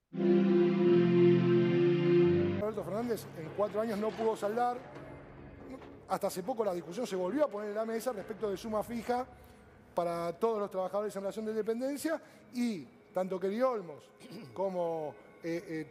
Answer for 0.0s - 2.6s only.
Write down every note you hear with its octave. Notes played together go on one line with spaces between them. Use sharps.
E3 G3 C4 F4
C3 F3 A3 C4 F4
D3 F3 C4 F4
G2 D3 G3